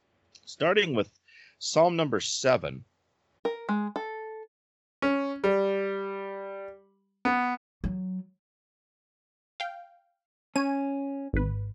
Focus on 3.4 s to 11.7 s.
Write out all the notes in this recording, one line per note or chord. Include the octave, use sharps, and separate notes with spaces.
A#4
G#3
A4
C#4
G3
B3
F#3
F5 G5
C#4 C#5 G#5 D#7
G#1 B4